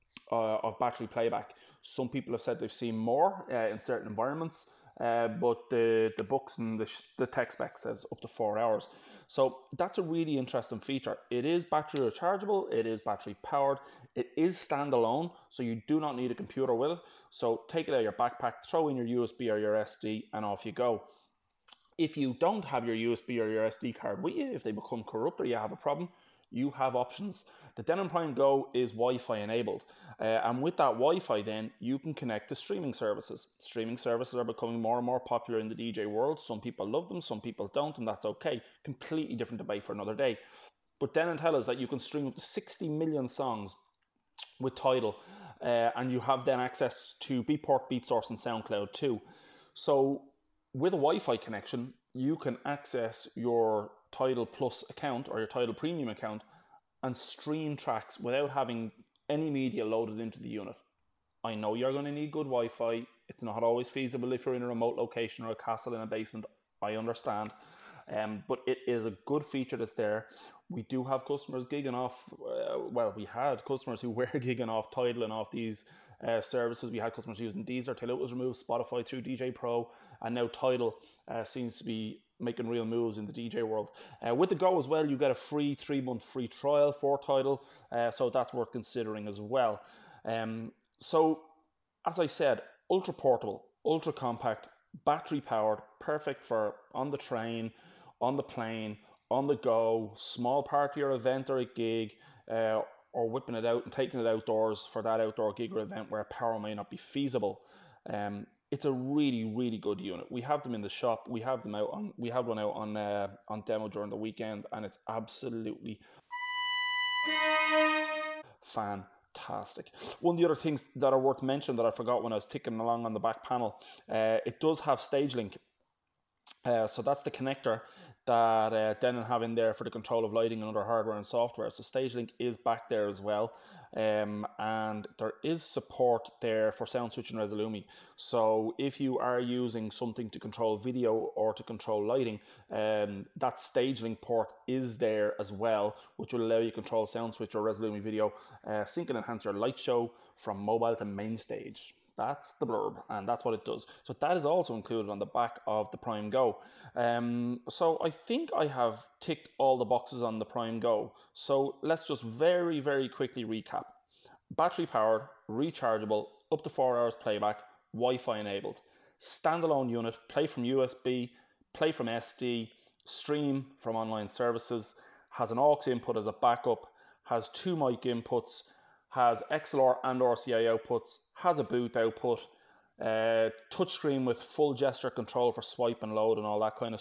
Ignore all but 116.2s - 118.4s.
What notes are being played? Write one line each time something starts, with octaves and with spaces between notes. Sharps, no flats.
B5
D#4 D#5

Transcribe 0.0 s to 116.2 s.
uh, of battery playback. Some people have said they've seen more uh, in certain environments, uh, but the, the books and the, the tech spec says up to four hours. So that's a really interesting feature. It is battery rechargeable, it is battery powered, it is standalone, so you do not need a computer with it. So take it out of your backpack, throw in your USB or your SD, and off you go. If you don't have your USB or your SD card with you, if they become corrupt or you have a problem, you have options. The Denon Prime Go is Wi-Fi enabled, uh, and with that Wi-Fi, then you can connect to streaming services. Streaming services are becoming more and more popular in the DJ world. Some people love them, some people don't, and that's okay. Completely different debate for another day. But Denon tell us that you can stream up to 60 million songs with Tidal, uh, and you have then access to Beatport, BeatSource, and SoundCloud too. So with a Wi-Fi connection, you can access your Tidal Plus account or your Tidal Premium account and stream tracks without having any media loaded into the unit. I know you're going to need good Wi Fi. It's not always feasible if you're in a remote location or a castle in a basement. I understand. Um, but it is a good feature that's there. We do have customers gigging off. Uh, well, we had customers who were gigging off, titling off these uh, services. We had customers using Deezer till it was removed, Spotify through djay Pro, and now Tidal uh, seems to be making real moves in the DJ world. Uh, with the Go as well, you get a free three month free trial for Tidal, uh, so that's worth considering as well. Um, so, as I said, ultra portable, ultra compact, battery powered, perfect for on the train, on the plane, on the go, small party or event or a gig, uh, or whipping it out and taking it outdoors for that outdoor gig or event where power may not be feasible. Um, it's a really really good unit. We have them in the shop. We have them out on. We have one out on uh, on demo during the weekend, and it's absolutely